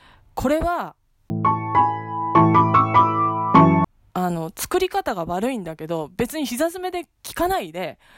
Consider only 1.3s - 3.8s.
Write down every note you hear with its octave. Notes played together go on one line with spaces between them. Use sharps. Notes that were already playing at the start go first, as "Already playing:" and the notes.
Already playing: A2 E3
A5 C#6
G#5 B5
A2 E3 A5 C#6
B5 D6
C#6 E6
B5 D6
F#2 E3 A5 C#6